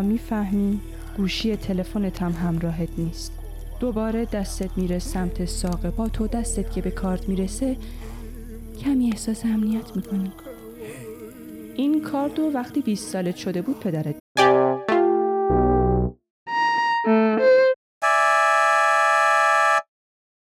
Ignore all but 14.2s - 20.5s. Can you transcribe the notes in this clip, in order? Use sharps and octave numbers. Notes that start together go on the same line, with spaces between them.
C3 G4 D5 G#5
A3 F4 G4
B1
A#5
A3
C5
D5 E5 G#5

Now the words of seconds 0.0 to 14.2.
می‌فهمی گوشی تلفنت هم همراهت نیست. دوباره دستت میره سمت ساق پا تو دستت که به کارت می‌رسه کمی احساس امنیت می‌کنی. این کاردو وقتی 20 سالت شده بود پدرت